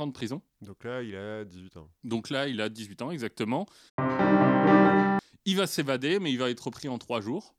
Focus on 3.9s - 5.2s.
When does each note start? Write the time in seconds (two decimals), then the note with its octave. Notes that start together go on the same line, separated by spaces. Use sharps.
3.98 C3
4.19 D#3 G3
4.41 C3
4.63 D#3 G3
4.85 G3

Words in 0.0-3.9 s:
ans de prison. Donc là, il a 18 ans. Donc là, il a 18 ans exactement.